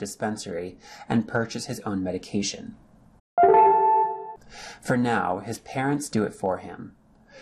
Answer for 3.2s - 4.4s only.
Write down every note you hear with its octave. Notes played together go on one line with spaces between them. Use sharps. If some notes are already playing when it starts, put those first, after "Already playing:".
F5
G4
A4
A5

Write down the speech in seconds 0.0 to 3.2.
dispensary and purchase his own medication.